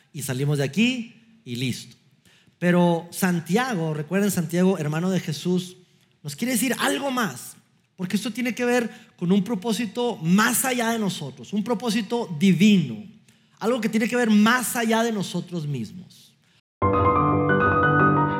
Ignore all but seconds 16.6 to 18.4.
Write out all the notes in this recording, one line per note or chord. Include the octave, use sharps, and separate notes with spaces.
G2 C6
D#6
G2
C6
D3 D6
G2
G3 F#6
D#6
G2
D#6
D3 F#6
G3 D#6
A#5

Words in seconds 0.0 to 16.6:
y salimos de aquí y listo. Pero Santiago, recuerden Santiago, hermano de Jesús, nos quiere decir algo más. Porque esto tiene que ver con un propósito más allá de nosotros, un propósito divino, algo que tiene que ver más allá de nosotros mismos.